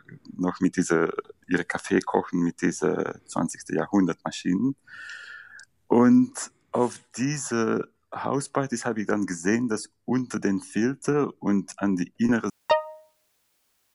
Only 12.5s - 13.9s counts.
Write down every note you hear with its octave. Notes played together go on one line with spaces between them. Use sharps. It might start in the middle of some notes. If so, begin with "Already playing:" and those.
D#5 A#5